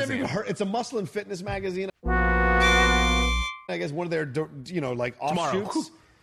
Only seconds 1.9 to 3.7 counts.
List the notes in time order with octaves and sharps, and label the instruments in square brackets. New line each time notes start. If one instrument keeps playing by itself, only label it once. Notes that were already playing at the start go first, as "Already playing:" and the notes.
[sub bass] A#1 [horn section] F3 A#3 B3 [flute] F#4
[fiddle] C6 D6